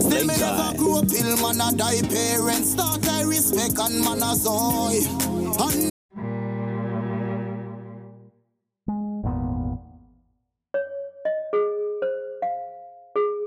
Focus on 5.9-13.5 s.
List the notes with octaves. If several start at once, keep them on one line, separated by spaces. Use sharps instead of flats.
A#2 G3
G#3
G#1 E2 A#2 B3
C#5
D#5
G#4
C5
F5
G#4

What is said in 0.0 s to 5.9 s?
Still me never grew up ill, man. I die parents. Start I respect and man a joy. And